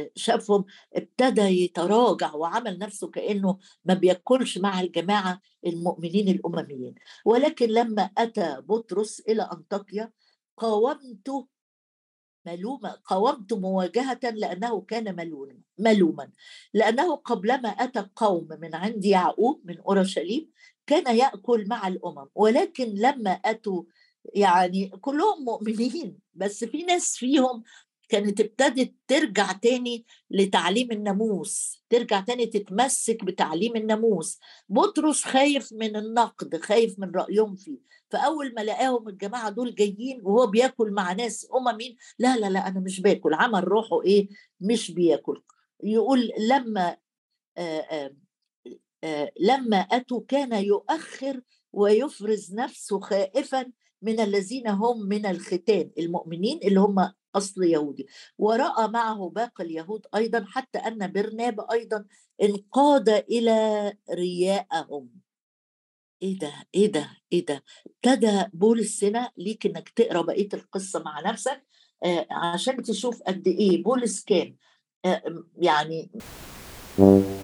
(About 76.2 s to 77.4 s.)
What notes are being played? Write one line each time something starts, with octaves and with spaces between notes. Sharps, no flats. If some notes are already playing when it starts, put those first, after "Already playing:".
G2